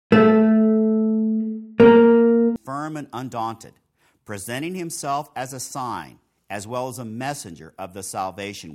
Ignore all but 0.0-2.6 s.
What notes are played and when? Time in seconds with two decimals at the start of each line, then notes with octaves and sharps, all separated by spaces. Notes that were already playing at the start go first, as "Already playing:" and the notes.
0.12 A3
1.80 A#3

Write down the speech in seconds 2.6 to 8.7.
firm and undaunted, presenting himself as a sign as well as a messenger of the salvation